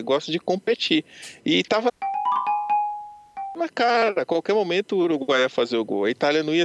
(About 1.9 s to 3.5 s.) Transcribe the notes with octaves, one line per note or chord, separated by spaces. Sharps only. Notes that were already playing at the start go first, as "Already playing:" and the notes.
G5
G#5
B5
D6
C6
G#5
G#5
G5